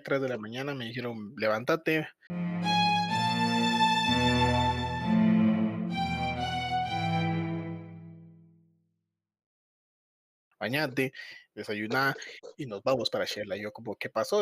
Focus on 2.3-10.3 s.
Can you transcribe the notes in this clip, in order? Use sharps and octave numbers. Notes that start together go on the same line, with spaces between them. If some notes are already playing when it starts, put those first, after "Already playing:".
Already playing: G#2 F3
G#5
A#2 F3 A5
E2 B2
A2 F3
E2 B2 G5
F#5
G#2 E3 G5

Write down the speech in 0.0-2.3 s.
3 de la mañana, me dijeron, levántate,